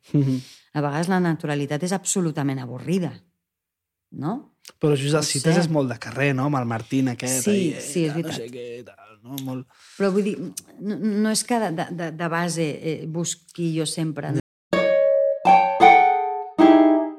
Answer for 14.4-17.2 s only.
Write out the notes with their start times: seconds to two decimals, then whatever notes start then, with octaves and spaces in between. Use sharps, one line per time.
14.73 C#5 D#5
15.45 C#5 G5 A5
15.80 G#4 A4 F#5 G5
16.58 D#4 E4 G4 G#4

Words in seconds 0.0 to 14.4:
Mm -hmm. A vegades la naturalitat és absolutament avorrida, no? Però just No els cites sé. és molt de carrer, no? Amb el Martín aquest. Sí, ahí, sí, és veritat. No sé què, tal, no? Molt... Però vull dir, no, no és que de, de, de base eh, busqui jo sempre, Ja.